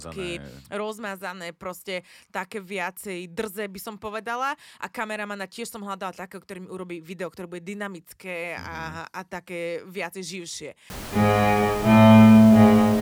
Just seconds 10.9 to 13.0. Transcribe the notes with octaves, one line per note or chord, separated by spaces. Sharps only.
G#2 G#3
A2 A3
G#2 G#3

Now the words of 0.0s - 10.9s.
fotky, rozmazané, proste také viacej drze by som povedala. A kameramana tiež som hľadala takého, ktorý mi urobí video, ktoré bude dynamické a, a také viacej živšie.